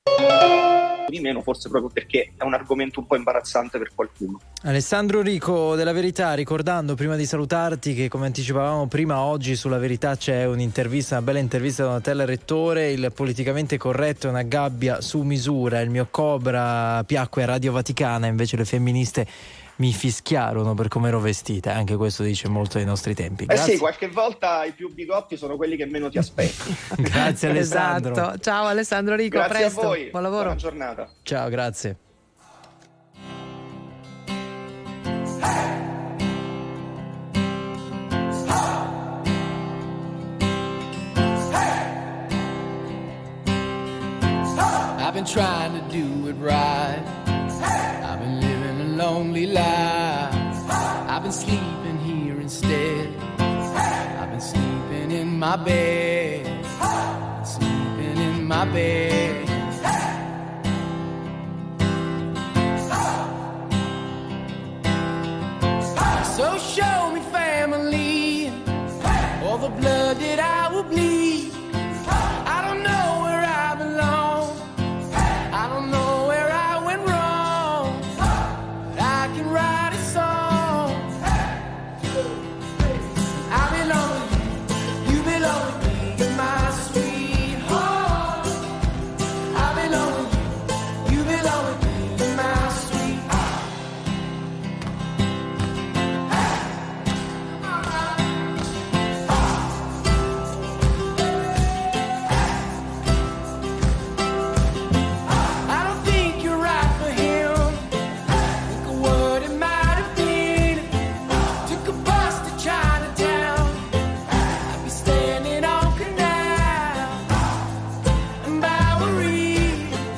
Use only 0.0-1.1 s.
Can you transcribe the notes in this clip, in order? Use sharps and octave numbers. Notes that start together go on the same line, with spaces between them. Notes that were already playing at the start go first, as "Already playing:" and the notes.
C#5
C#4
E5
F4